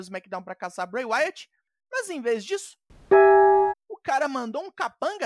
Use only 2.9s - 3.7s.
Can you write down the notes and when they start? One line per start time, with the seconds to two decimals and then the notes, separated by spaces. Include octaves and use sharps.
3.11 G4 E5 G#5 A#5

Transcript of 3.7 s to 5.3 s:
o cara mandou um capanga